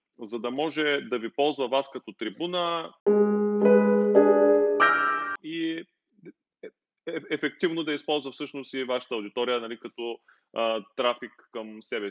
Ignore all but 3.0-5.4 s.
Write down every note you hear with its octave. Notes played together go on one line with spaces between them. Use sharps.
G#3
G#3 B4
D4 G#4
D6 E6 F6 G6 A#6 D7